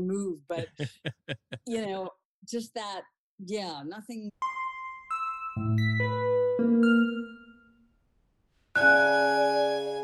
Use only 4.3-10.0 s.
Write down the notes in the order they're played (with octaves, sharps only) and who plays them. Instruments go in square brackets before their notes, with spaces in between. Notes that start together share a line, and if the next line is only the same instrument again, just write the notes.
[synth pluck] C6
E6
A2
B6
B4
A#3
F6
[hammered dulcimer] C#3 F#5 A5 [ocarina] D5 [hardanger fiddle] G#5 [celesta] F#6